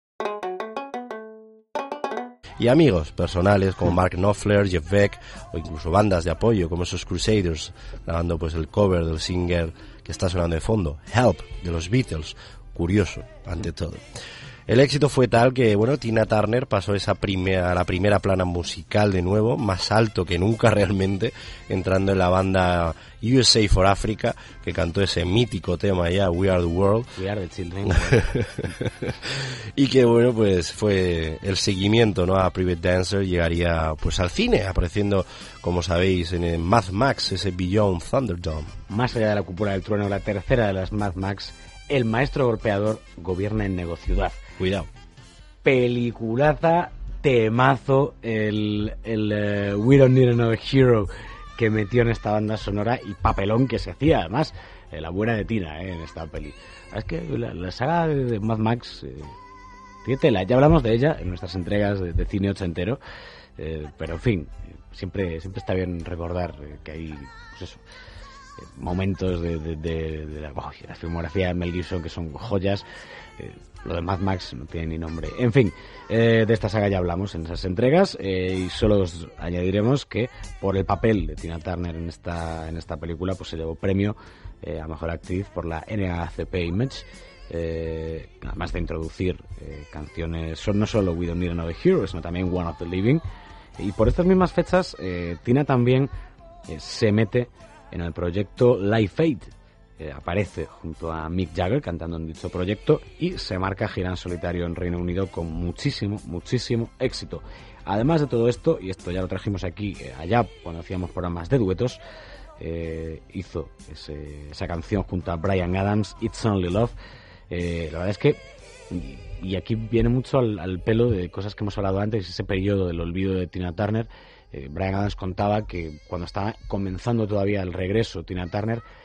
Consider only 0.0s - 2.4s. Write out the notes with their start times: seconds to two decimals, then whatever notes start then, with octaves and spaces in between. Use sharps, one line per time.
0.20 A3
0.25 G#3
0.43 F#3
0.60 A3
0.76 C#4
0.94 B3
1.11 A3
1.75 D4
1.79 C#4
1.92 D4
2.04 C#4
2.11 A3
2.17 B3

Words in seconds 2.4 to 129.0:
y amigos personales como Mark Knopfler, Jeff Beck o incluso bandas de apoyo como esos Crusaders, grabando pues el cover del singer que está sonando de fondo, Help, de los Beatles, curioso ante todo. El éxito fue tal que, bueno, Tina Turner pasó esa primera, a la primera plana musical de nuevo, más alto que nunca realmente, entrando en la banda USA for Africa, que cantó ese mítico tema ya, We Are the World. We Are the Children. y que, bueno, pues fue el seguimiento, ¿no? A Private Dancer llegaría, pues al cine, apareciendo, como sabéis, en Mad Max, ese Beyond Thunderdome. Más allá de la cúpula del trueno, la tercera de las Mad Max, el maestro golpeador gobierna en Negociudad Cuidado. Peliculaza, temazo, el, el eh, We Don't Need Another Hero que metió en esta banda sonora y papelón que se hacía, además, eh, la buena de Tina eh, en esta peli. Es que la, saga de Mad Max, fíjate, ya hablamos de ella en nuestras entregas de, cine ochentero, pero en fin, siempre, siempre está bien recordar que hay, pues momentos de, de, la, la, filmografía de Mel Gibson que son joyas lo de Mad Max no tiene ni nombre. En fin, eh, de esta saga ya hablamos en esas entregas eh, y solo os añadiremos que por el papel de Tina Turner en esta, en esta película pues se llevó premio eh, a Mejor Actriz por la NAACP Image. además de introducir canciones, son no solo We Don't Need Another Hero, sino también One of the Living. Y por estas mismas fechas, Tina también se mete en el proyecto Life Aid, aparece junto a Mick Jagger cantando en dicho proyecto y se marca gira en solitario en Reino Unido con muchísimo, muchísimo éxito. Además de todo esto, y esto ya lo trajimos aquí eh, allá cuando hacíamos programas de duetos, eh, hizo esa canción junto a Brian Adams, It's Only Love. Eh, la verdad es que, y, aquí viene mucho al, pelo de cosas que hemos hablado antes, ese periodo del olvido de Tina Turner. Brian Adams contaba que cuando estaba comenzando todavía el regreso Tina Turner,